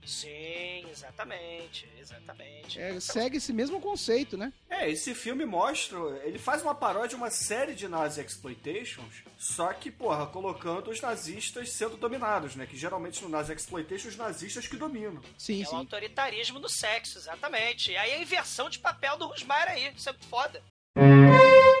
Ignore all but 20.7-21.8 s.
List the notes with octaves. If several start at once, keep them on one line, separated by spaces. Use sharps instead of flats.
C#3
C5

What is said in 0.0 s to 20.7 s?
Sim, exatamente, exatamente. É, segue esse mesmo conceito, né? É, esse filme mostra. Ele faz uma paródia de uma série de Nazi Exploitations, só que, porra, colocando os nazistas sendo dominados, né? Que geralmente no Nazi Exploitation os nazistas que dominam. Sim, É o autoritarismo do sexo, exatamente. E aí inversão de papel do Rusmar aí, isso é foda.